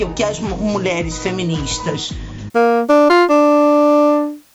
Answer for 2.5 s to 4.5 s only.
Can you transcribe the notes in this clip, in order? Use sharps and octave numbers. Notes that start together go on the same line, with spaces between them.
A#3
D4
F4
D4